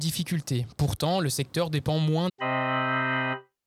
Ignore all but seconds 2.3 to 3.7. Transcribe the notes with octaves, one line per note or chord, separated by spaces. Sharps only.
C3 C4 C5 D#5 B5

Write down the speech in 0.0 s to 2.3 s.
difficulté. Pourtant, le secteur dépend moins